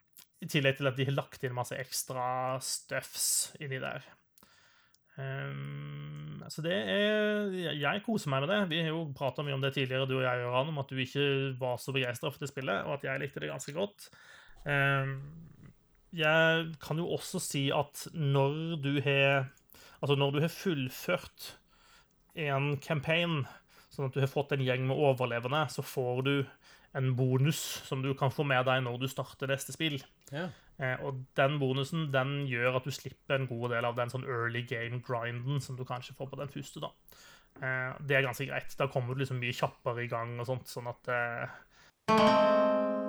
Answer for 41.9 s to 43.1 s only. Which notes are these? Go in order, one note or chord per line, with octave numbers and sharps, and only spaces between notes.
A3
G#3
C4